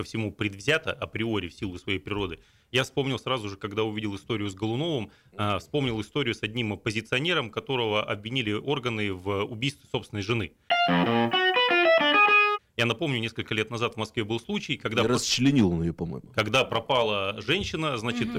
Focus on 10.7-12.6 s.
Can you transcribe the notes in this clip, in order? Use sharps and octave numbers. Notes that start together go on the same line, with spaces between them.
F5
F2
A#2
F#4
B4
F4
E5
D4
G#4
G#4